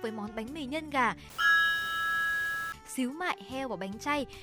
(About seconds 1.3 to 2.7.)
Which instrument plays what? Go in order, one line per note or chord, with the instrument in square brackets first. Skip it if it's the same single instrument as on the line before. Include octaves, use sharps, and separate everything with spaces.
[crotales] E6 F6 G#6